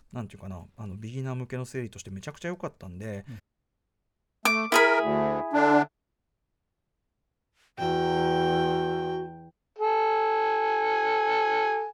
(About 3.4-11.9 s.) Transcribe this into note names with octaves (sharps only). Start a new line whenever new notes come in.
A3 D6
E4 G#4 A#4 B5
D2
D3 D4
E2 F#4 G5
A4 G#5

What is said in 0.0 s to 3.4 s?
なんていうかなあのビギナー向けの整理としてめちゃくちゃ良かったんで、